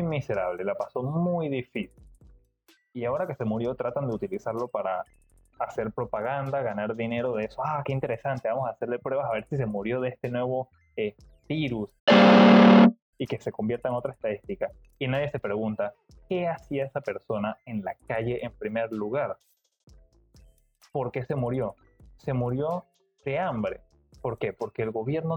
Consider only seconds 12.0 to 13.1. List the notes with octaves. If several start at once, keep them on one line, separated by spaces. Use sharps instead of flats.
G3 A#3 G#4 C5 D5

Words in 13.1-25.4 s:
y que se convierta en otra estadística. Y nadie se pregunta, ¿qué hacía esa persona en la calle en primer lugar? ¿Por qué se murió? Se murió de hambre. ¿Por qué? Porque el gobierno